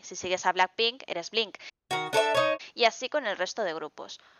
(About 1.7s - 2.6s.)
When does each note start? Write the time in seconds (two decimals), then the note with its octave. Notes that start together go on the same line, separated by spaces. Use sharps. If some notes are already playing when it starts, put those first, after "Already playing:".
1.91 D#3 F#4
2.13 D4 A4 C5 E5
2.35 D#4 C#5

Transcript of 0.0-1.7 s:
Si sigues a Blackpink, eres Blink.